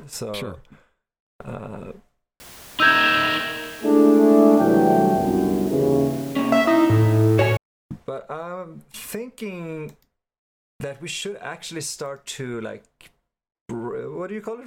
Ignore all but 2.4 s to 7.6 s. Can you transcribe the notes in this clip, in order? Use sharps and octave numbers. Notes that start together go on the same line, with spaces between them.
D#4 A#4 E5 E6 G6 G#6
G#3 A3 D4 E4 G#4 A4
C2 G2 E3 F#3 A3 G5
G1 C2 F#2
D#2 C#3 E3
C3 A#3 C#4
E5
D#4 E4
A2
F#4 A#4 C#5 G#5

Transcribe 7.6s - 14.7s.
but I'm thinking that we should actually start to like, what do you call it?